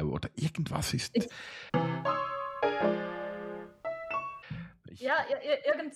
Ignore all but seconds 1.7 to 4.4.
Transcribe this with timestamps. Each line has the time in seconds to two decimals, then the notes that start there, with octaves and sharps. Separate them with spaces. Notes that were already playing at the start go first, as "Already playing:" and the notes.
1.74 C3 E3
2.05 C#5 C6 D#6 E6
2.62 D4 G#4 A#4 G#5
2.80 F3 G#3 D5
3.85 E5
4.11 C#6 E7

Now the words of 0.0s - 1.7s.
Oder irgendwas ist. Ich,